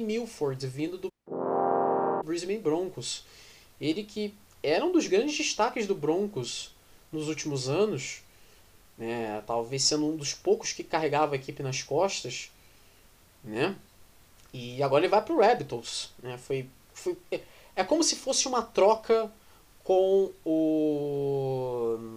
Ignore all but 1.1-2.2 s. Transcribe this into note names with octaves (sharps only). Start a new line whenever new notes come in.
F2 C3 D#3 G3 A#3